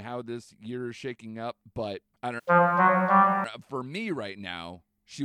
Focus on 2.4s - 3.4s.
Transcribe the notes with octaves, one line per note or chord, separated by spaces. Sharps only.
F3
F#3
G3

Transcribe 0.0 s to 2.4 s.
how this year is shaking up. But I don't